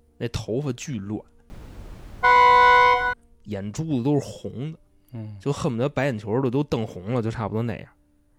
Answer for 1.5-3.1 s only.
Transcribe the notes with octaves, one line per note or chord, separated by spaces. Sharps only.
B4 F#5 C6